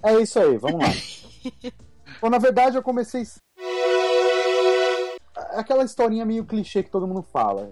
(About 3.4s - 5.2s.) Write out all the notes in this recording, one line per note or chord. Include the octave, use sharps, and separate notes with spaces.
F#4 B4 E5